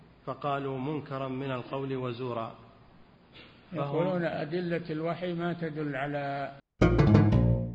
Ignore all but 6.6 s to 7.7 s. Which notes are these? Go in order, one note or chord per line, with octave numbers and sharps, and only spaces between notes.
A#1 D#3 F3
D3 E3
G#2
D3 E3
A#1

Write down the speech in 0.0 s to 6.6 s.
فقالوا منكرا من القول وزورا. يقولون أدلة الوحي ما تدل على